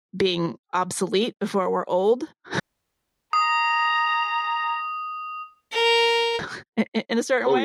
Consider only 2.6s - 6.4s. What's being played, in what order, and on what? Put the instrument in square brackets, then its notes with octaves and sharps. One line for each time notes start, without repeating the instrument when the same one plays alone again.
[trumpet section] G#4 A#5 [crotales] D#6
[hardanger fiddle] A#4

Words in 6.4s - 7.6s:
in in a certain Oh, way.